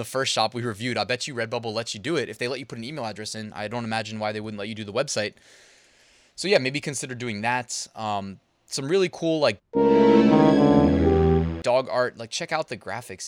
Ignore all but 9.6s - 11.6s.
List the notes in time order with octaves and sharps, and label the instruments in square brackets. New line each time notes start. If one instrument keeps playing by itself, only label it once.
[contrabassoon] C#2 [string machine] A3 E4 [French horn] A#4
[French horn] D#3 [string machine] G#6
[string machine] E2 [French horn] D3
[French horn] G4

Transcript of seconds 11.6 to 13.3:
dog art. Like check out the graphics